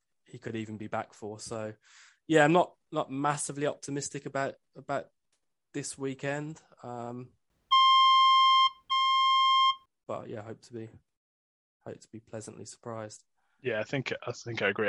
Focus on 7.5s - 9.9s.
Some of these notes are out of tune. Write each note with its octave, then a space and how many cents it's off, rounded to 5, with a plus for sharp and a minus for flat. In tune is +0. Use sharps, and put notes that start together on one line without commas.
C6 +20
C6 +25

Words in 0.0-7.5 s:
he could even be back for. So yeah, I'm not not massively optimistic about about this weekend, um,